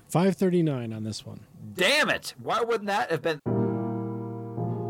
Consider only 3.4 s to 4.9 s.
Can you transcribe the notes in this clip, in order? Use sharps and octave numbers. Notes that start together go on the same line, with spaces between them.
A#2 G3 A#3 E4
A#2 F3 G#3